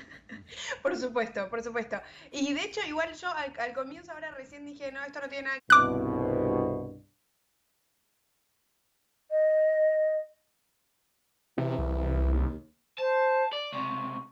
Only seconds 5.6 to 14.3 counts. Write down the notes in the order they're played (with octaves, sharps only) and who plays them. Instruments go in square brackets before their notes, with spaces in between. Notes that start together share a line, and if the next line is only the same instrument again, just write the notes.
[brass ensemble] C2 G2 B2 [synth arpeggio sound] D6 F#6
[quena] D#5
[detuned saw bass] C3 [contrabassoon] E3
[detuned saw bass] C2
[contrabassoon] D#2
[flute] C5 [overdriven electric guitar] A5
[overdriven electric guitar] D5
[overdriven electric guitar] C#2 C3 [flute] C#6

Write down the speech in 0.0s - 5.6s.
por supuesto, por supuesto. Y de hecho, igual yo al, comienzo ahora recién dije, no, esto no tiene nada